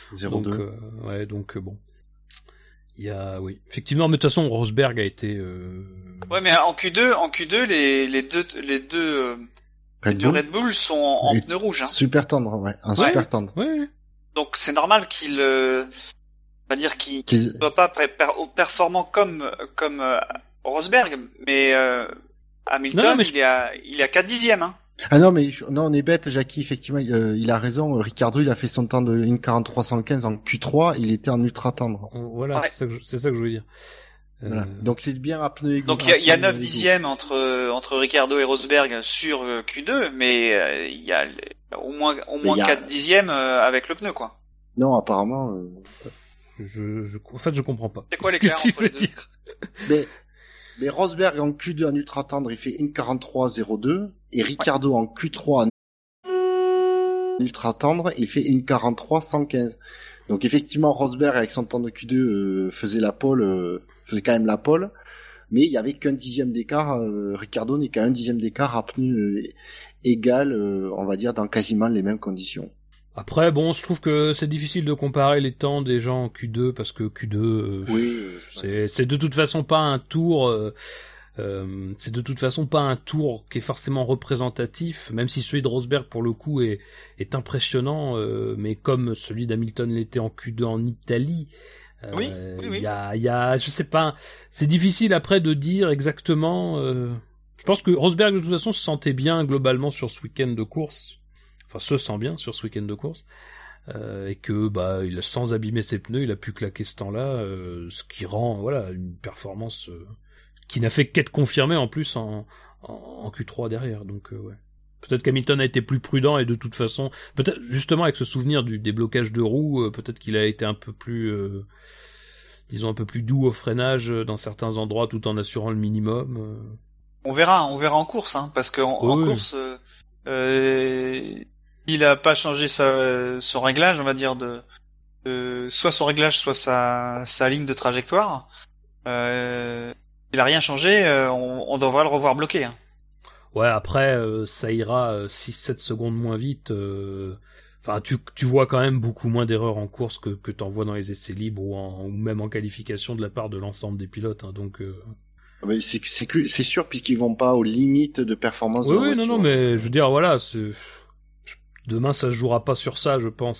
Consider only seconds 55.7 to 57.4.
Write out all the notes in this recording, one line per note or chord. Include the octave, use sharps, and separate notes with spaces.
F#4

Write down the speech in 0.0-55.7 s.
Donc 0-2. euh, ouais, donc euh, bon. Il y a oui, effectivement, mais de toute façon Rosberg a été euh, Ouais, mais en Q2, en Q2, les, les deux les deux, euh, les Red deux Bull, Red Bull sont en, pneus rouges. Hein. super tendre, ouais, un Ouais. super tendre. ouais, Donc c'est normal qu'il, euh, on va dire qu'il Qu'ils- soit pas pré- per- performant comme comme euh, Rosberg, mais euh, Hamilton, Non, non, mais je- il est à il est à 4 dixièmes. Hein. Ah non, mais je- non, on est bête, Jackie. Effectivement, euh, il a raison. Ricardo, il a fait son temps de 1.4315 en Q3. Il était en ultra tendre. On- Voilà, Ouais. c'est ça, que je- c'est ça que je voulais dire. Euh, Voilà. Donc c'est bien à égaux. Donc il y a, y a à pneus 9 égaux. dixièmes entre euh, entre Ricardo et Rosberg sur euh, Q2, mais euh, il y a au moins au moins a- 4 dixièmes euh, avec le pneu quoi. Non, apparemment. euh, je, je, en fait, je comprends pas. C'est quoi ce que tu entre les veux deux? dire. Mais, mais Rosberg en Q2 en ultra tendre, il fait 1.43.02 et Ricardo en Q3 en